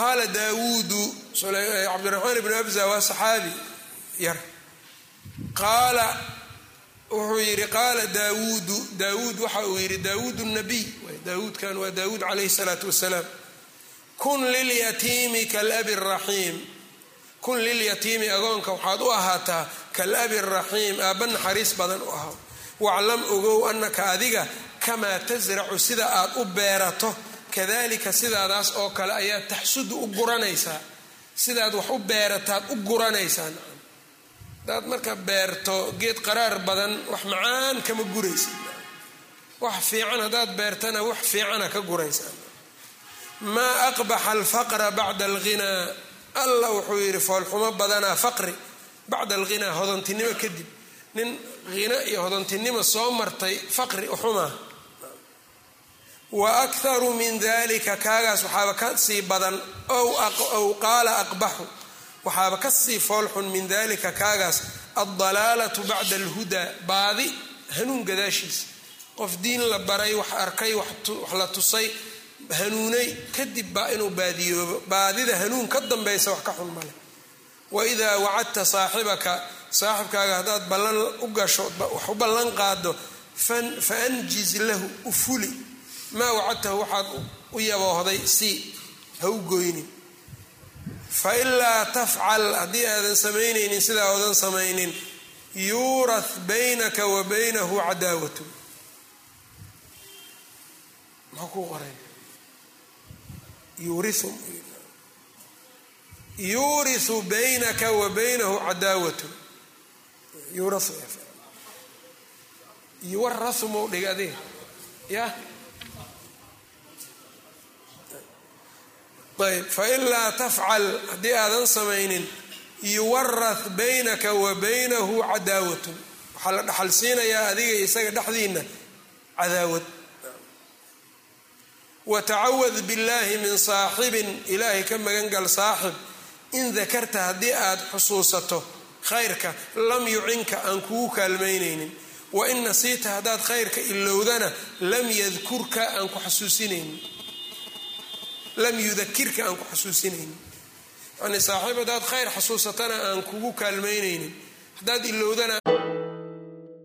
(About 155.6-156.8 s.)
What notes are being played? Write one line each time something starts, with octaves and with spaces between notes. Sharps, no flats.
E3 D#4 A4 B4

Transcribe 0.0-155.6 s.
qaala daawuudu cabdiraxmaan ibnu abza waa saxaabi yar qaala wuxuu yidhi qaala daawuudu. Daawuud waxa uu yidhi daawuud nabiy. Daawuudkan waa daawuud calayhi salaatu wasalaam kun lilyatiimi kalabi raxiim. Kun lilyatiimi agoonka waxaad u ahaataa kalabi raxiim. Aabba naxariis badan u ahaw. Waclam ogow annaka adiga kamaa tasracu sida aad u beerato. Kadalika sidaadaas oo kale ayaa taxsudu u guranaysaa. Sidaad wax u beerataad u guranaysaa hadaad marka beerto geed qaraar badan wax macaan kama guraysa. Wax fiican haddaad beertana wax fiicana ka guraysaa maa aqbaxa alfaqra bacda alghinaa allah wuxuu yidhi foolxumo badanaa faqri. Bacda alghinaa hodontinimo kadib. Nin hina iyo hodontinimo soo martay faqri uxumaa wa akharu min dalika kaagaas waxaaba ka sii badan ow qaala aqbaxu waxaaba ka sii foolxun min dalika kaagaas aldalaalatu bacda alhudaa baadi hanuun gadaashiisa qof diin la baray wax arkay wax la tusay hanuunay kadib baa inuu baadiyoobo. Baadida hanuun ka dambaysa wax ka xun male waidaa wacadta saaxibaka saaxibkaaga haddaad ballan u gasho wax u ballan qaado fa anjiz lahu u fuli. Maa wacadtahu waxaad u yaboohday si ha u goynin failaa tafcal haddii aadan samaynaynin sidaa oodan samaynin yuurath baynaka wa baynahu cadaawatu. Maxaa kuu qoray? Yuuriu baynaka wa baynahu cadaawatu. Yuwarau mau dhig adiga. Ya ayb failaa tafcal haddii aadan samaynin yuwarath baynaka wa baynahu cadaawatun. Waxaa la dhaxal siinayaa adiga isaga dhexdiina cadaawad. Watacawad billahi min saaxibin ilaahay ka magan gal saaxib in dakarta haddii aad xusuusato khayrka lam yucinka aan kugu kaalmaynaynin. Wa in nasiita haddaad khayrka ilowdana lam yadkurka aan ku xasuusinaynin lam yudakirka aan ku xasuusinaynin yani saaxiib haddaad khayr xasuusatana aan kugu kaalmaynaynin. Haddaad ilowdana